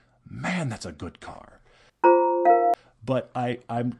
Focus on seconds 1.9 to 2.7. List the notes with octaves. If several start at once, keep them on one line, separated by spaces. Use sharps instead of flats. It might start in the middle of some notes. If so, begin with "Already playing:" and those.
F4 G#4 C5 A#5
D#4 A#4 F5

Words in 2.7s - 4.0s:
But I, I